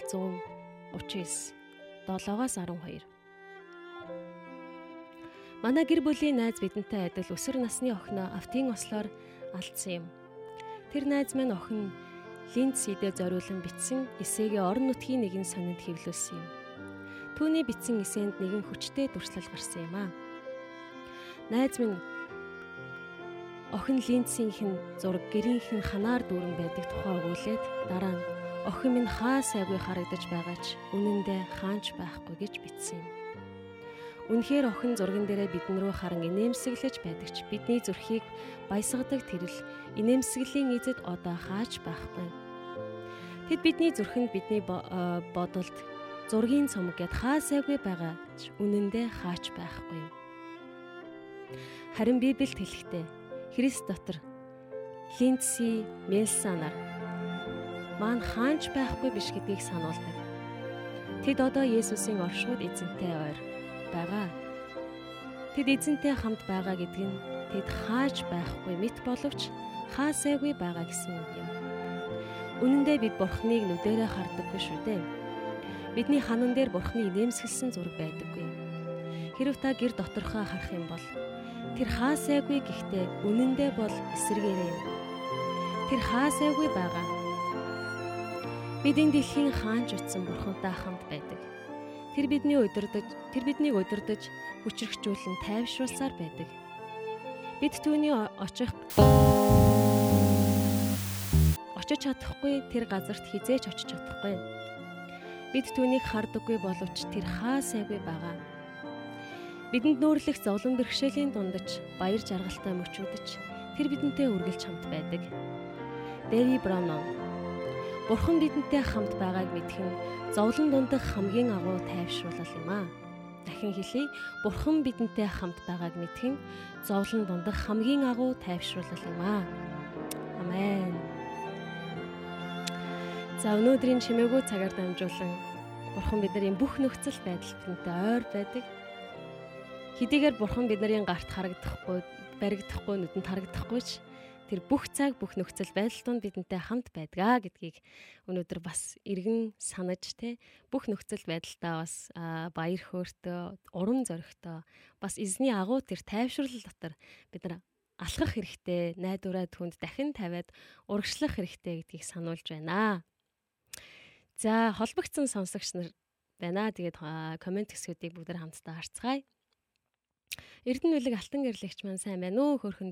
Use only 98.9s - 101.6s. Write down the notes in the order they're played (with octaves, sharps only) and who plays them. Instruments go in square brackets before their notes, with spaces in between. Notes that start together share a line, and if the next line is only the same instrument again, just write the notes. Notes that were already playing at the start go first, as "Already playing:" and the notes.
[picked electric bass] F#1 D#2 C#3 [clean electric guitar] G#3 C4
[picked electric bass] A#1 F#2
A2
G2
D#2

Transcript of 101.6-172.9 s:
очиж чадахгүй тэр газарт хизээч очиж чадахгүй. Бид түүнийг хардаггүй боловч тэр хаасайгүй байгаа. Бидэнд нөөрлөх зовлон бэрхшээлийн дундаж баяр жаргалтай мөчүүдэж тэр бидэнтэй үргэлж хамт байдаг. Дэри Браунон Бурхан бидэнтэй хамт байгааг мэдхэн зовлон дундах хамгийн агуу тайвшруулал юм аа. Дахин хэлье. Бурхан бидэнтэй хамт байгааг мэдхэн зовлон дундах хамгийн агуу тайвшруулал юм аа. Амен. За өнөөдрийн чимээгүй цагаар дамжуулан Бурхан бидний бүх нөхцөл байдал бидэнтэй ойр байдаг. Хэдийгээр Бурхан бидний гарт харагдахгүй баригдахгүй нүдэнд харагдахгүй ч тэр бүх цаг бүх нөхцөл байдал донд бидэнтэй хамт байдгаа гэдгийг өнөөдөр бас иргэн санаж те бүх нөхцөл байдалтаа бас баяр хөөртөө урам зоригтой бас эзний агуу тэр тайвшрал дотор бид нар алхах хэрэгтэй найдвараа түнд дахин тавиад урагшлах хэрэгтэй гэдгийг сануулж байна. За холбогдсон сонсогч нар байна. Тэгээд комент хэсгүүдийг бүгд хамтдаа харцгаая. Эрдэнэ үлэг алтан гэрлэгч маань сайн байна уу? Хөрхөн